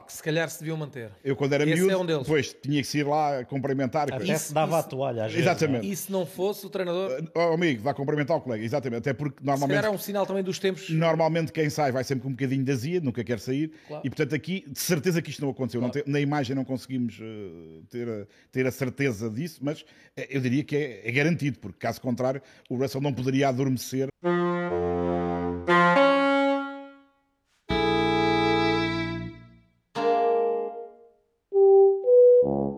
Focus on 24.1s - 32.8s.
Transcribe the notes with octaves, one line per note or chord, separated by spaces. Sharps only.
F3
F2
F3
C#4
A#1 E4 G#4 A4
G#3 A#3 D4 D5 F5
G4
B4
C#2